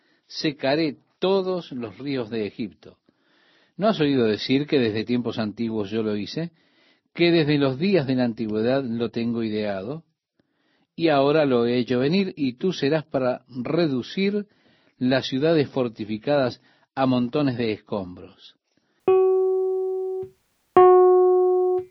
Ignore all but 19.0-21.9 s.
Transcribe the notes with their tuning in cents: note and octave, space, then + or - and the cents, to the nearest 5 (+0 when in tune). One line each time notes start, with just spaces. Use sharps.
F#4 +30
F#4 -20